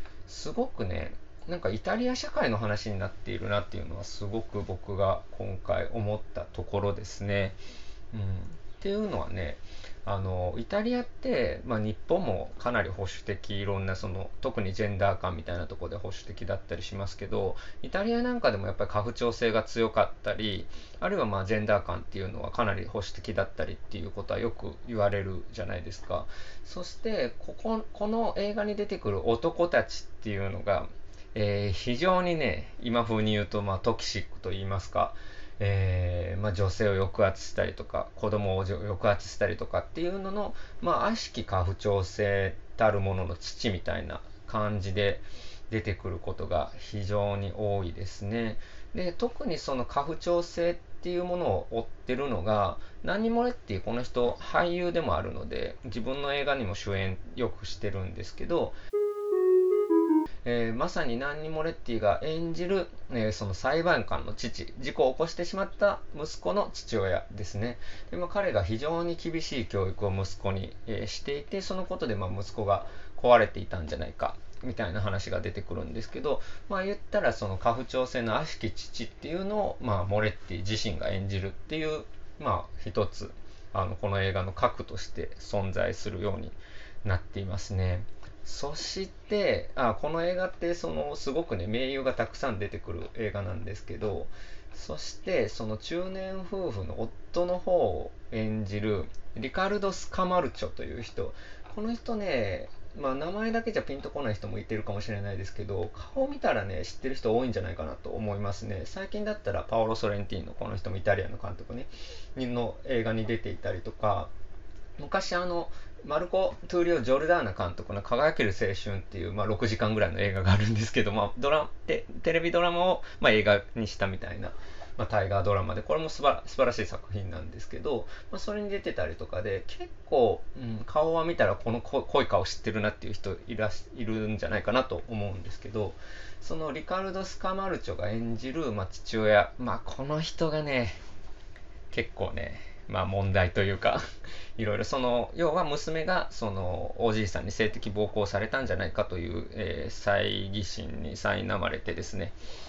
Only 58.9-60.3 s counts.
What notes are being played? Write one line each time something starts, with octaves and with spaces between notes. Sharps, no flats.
G#4
F#4
G#4
E4
D#4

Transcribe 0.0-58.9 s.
すごくね、なんかイタリア社会の話になっているなっていうのはすごく僕が今回思ったところですね。うん、っていうのはね、あの、イタリアって、まあ、日本もかなり保守的、いろんなその、特にジェンダー感みたいなところで保守的だったりしますけど、イタリアなんかでもやっぱり家父長制が強かったり、あるいはまあ、ジェンダー感っていうのはかなり保守的だったりっていうことはよく言われるじゃないですか。そして、ここ、この映画に出てくる男たちっていうのが、えー、非常にね、今風に言うと、まあ、トキシックと言いますか、えー、まあ、女性を抑圧したりとか、子供を抑圧したりとかっていうのの、まあ、悪しき家父長制たるものの父みたいな感じで出てくることが非常に多いですね。で、特にその家父長制っていうものを追ってるのが、ナニモレっていうこの人俳優でもあるので、自分の映画にも主演よくしてるんですけど、